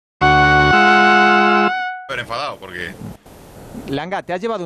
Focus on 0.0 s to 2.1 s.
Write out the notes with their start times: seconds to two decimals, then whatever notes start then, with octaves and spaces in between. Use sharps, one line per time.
0.22 D2 F#4 F#5 C#6
0.73 G#3 F4 E6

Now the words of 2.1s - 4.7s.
ver enfadado porque Langa, te has llevado